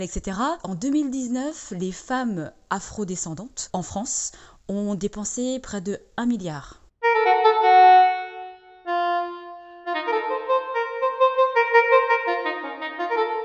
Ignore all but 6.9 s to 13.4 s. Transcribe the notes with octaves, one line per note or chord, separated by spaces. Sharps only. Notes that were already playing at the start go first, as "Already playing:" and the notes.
A#4
A4
F#4
A4
F#4
F4
F4
D#4
A#4
A4
C5
C5
A#4
C5
C5
C5
A#4
A#4
C5
A#4
F4
D#4
C#4
D#4
F4
A#4
A4